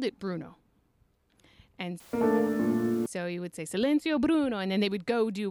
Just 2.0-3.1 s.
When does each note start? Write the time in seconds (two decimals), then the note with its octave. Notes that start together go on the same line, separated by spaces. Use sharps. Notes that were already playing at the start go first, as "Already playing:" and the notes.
2.13 A#3
2.21 A3 D4
2.59 A#2